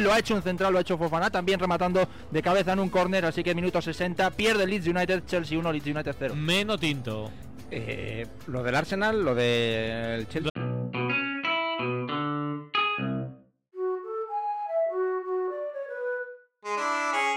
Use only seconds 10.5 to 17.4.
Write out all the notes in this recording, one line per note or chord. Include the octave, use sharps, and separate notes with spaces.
B1
B2
C#4
E4
B2
D3
G#4
C2
F#4
A4
G#5
E5
F#4
F#4
D5
C#5
B4
G#3
D4 E4
C#4 G#4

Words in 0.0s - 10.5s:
Lo ha hecho un central, lo ha hecho Fofana. También rematando de cabeza en un córner. Así que minuto 60. Pierde el Leeds United, Chelsea 1, Leeds United 0. Meno tinto. Eh, lo del Arsenal, lo del Chelsea.